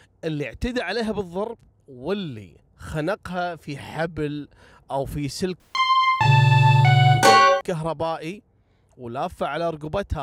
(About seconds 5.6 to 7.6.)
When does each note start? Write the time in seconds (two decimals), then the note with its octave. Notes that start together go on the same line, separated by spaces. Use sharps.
5.75 C6
6.21 A#2 C#3 A5
6.85 F#5
7.23 G4 C#5 F#6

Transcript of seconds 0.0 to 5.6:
اللي اعتدى عليها بالضرب واللي خنقها في حبل أو في سلك